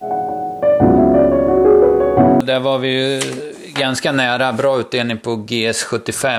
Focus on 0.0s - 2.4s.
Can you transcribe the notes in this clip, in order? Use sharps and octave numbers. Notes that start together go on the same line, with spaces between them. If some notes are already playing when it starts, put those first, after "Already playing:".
Already playing: G#3 E5 F#5
F#5
F#5
D5
C#2 C#3 F#3 B3 E4 F#5
E5
D5
C#5
F#4
G#4
B4
C#5
C#3 F#3 B3 E4 F#5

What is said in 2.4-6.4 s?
Där var vi ju ganska nära. Bra utdelning på GS75.